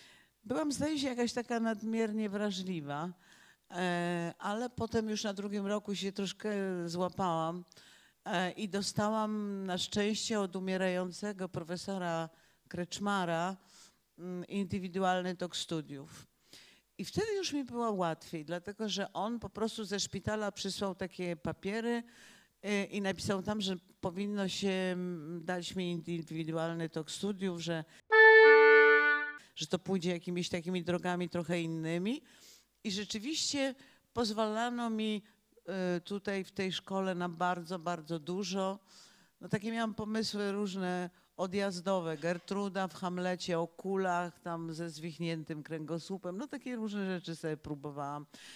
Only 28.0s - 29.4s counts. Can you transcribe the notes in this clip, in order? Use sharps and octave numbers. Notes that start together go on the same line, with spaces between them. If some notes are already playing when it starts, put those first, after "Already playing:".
A4 A5
D4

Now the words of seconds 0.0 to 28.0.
Byłam, zdaje się, jakaś taka nadmiernie wrażliwa, e, ale potem już na drugim roku się troszkę złapałam e, i dostałam na szczęście od umierającego profesora Kreczmara mm, indywidualny tok studiów. I wtedy już mi było łatwiej, dlatego że on po prostu ze szpitala przysłał takie papiery i napisał tam, że powinno się mm, dać mi indywidualny tok studiów, że,